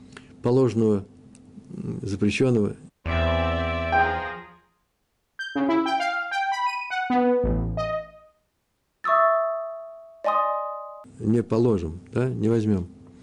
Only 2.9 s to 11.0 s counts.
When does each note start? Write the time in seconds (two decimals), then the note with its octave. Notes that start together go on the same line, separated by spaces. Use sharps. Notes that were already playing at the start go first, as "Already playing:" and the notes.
3.06 E2 C4 D5 E5
3.92 F3 G#4 G5 A#5
5.39 G6
5.55 C#3
5.69 E4
5.86 G5
6.00 F5
6.31 G5
6.52 B5
6.66 D#7
6.90 F#5
7.10 B3
7.43 A1
7.77 D#5
9.04 E5 C#6 D#6 E6 A6
10.24 D5 D#5 G#5 C6 D#6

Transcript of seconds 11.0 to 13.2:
не положим, да, не возьмем.